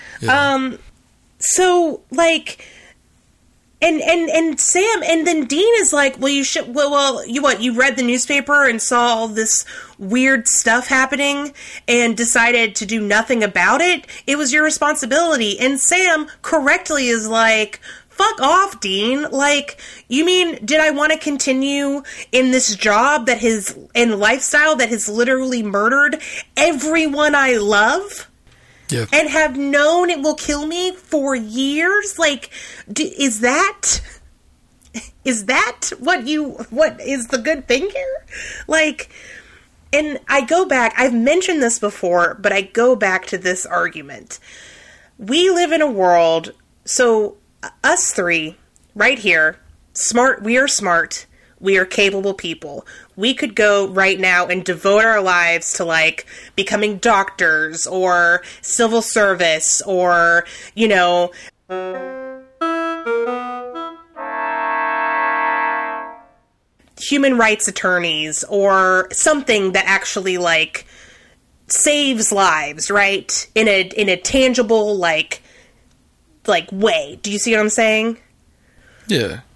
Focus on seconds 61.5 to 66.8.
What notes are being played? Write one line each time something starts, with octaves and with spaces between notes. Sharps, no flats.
F#3
C4
E4
A#3
B3
E4
A#3 C#4 D#4 C#5 E5 A5